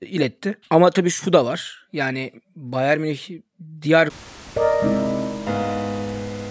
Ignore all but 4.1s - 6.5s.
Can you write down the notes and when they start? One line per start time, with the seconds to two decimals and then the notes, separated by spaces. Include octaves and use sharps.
4.56 A#4 D5 D#5
4.82 C3 G#3 D#4 E4
5.47 G#2 B3 F5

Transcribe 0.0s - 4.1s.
iletti. Ama tabii şu da var. Yani Bayern Münih diğer